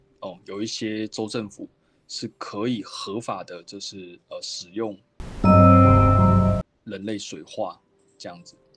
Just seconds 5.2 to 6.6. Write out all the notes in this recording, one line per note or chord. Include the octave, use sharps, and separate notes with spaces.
G2 F#3 C4 D#5 E6
E1 D2 C3
G#1 C3 F#3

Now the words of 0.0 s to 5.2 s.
哦，有一些州政府是可以合法的，就是呃使用